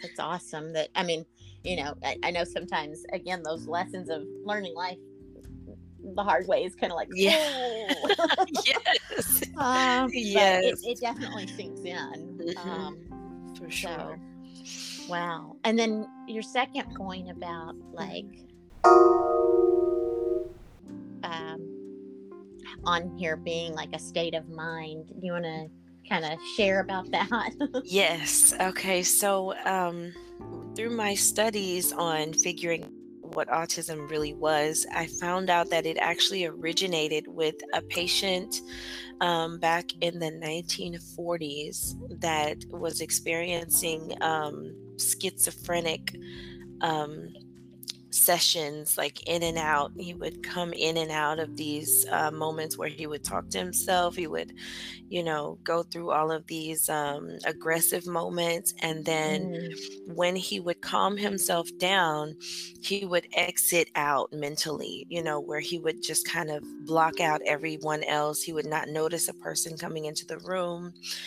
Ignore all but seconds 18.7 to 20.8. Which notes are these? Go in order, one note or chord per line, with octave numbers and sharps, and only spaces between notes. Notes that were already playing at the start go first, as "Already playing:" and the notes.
F4 F#4 A#4 D#5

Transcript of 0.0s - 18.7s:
That's awesome. That I mean, you know, I, I know sometimes again those lessons of learning life the hard way is kind of like yeah yes um, yes it, it, definitely sinks in mm-hmm. um, for sure so, wow and then your second point about like